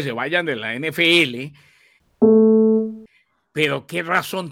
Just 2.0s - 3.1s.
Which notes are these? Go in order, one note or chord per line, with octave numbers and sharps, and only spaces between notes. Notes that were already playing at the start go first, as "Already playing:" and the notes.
A3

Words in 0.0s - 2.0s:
se vayan de la NFL,